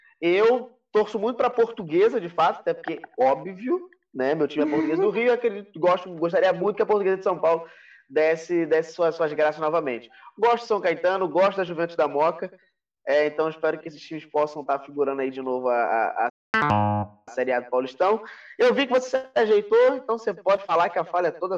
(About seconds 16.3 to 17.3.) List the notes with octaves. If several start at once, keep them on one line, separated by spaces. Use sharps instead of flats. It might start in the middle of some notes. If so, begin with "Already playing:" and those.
A3
D3
G#2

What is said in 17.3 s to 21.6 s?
Série A do Paulistão. Eu vi que você se ajeitou, então você pode falar que a falha é toda